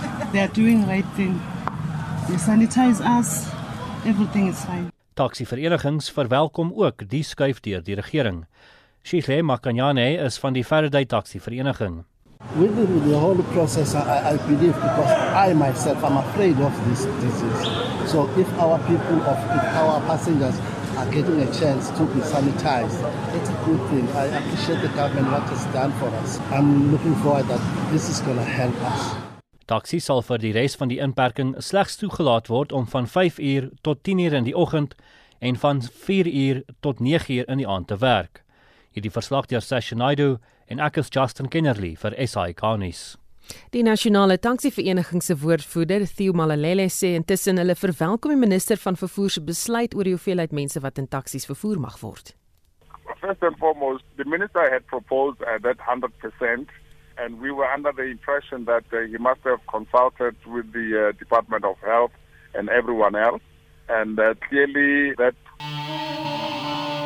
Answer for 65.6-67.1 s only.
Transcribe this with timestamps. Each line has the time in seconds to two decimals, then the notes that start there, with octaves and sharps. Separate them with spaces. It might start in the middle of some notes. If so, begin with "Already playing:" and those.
Already playing: D3
65.88 D#4
66.00 D#4
66.08 D4
66.12 D#4
66.24 A#2 D4
66.35 A2 D#4
66.44 A#2
66.50 D4
66.53 C3
66.61 D3 D4
66.74 D#3
66.86 D3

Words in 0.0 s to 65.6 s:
They are doing right thing. They sanitize us. Everything is fine. Taksiverenigings verwelkom ook die skuif deur die regering. Shile Makanyane is van die Faraday Taxi Vereniging. With the, with the whole process, I, I believe because I myself am afraid of this disease. So if our people, of if our passengers are getting a chance to be sanitized, it's a good thing. I appreciate the government what has done for us. I'm looking forward that this is going to help us. Taxi sal vir die res van die inperking slegs toegelaat word om van 5 uur tot 10 uur in die oggend en van 4 uur tot 9 uur in die aand te werk. Hierdie verslag deur Sashanaidu en ek is Justin Kennerly vir SI Garnis. Die nasionale taksivereniging se woordvoerder, Theo Malalele, sê intussen hulle verwelkom die minister van vervoer se besluit oor die hoeveelheid mense wat in taksies vervoer mag word. First and foremost, the minister had proposed uh, that 100% and we were under the impression that uh, he must have consulted with the uh, Department of Health and everyone else and uh, clearly that